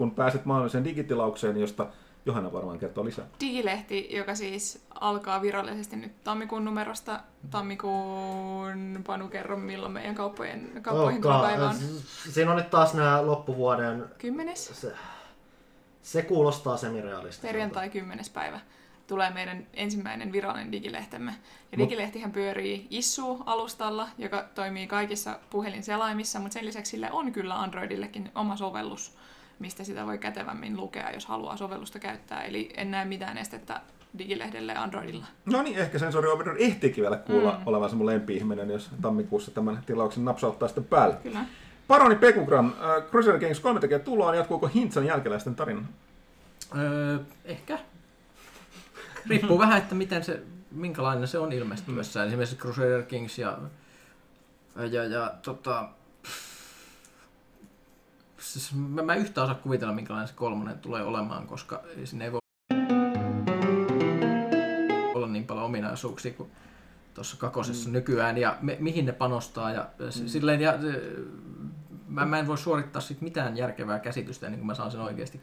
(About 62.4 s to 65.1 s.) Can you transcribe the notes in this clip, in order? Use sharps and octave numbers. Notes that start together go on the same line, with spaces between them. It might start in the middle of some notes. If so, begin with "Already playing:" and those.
C4
B3
G#2
F#3
G3
C3
E3
A#3
E4
G#4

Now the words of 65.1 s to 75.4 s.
olla niin paljon ominaisuuksia kuin tuossa kakosessa mm. nykyään, ja me, mihin ne panostaa. Ja, mm. silleen, ja, mä, mä en voi suorittaa sit mitään järkevää käsitystä ennen kuin mä saan sen oikeasti